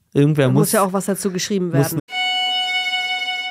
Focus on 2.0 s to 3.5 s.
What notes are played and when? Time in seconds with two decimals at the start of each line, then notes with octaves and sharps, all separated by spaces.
2.11 F#5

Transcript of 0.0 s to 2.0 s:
Irgendwer muss, muss ja auch was dazu geschrieben muss werden.